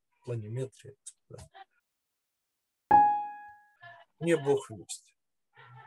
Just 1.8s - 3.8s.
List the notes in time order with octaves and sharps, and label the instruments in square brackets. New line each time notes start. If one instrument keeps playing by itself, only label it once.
[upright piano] G#5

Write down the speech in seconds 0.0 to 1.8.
планиметрия. Да.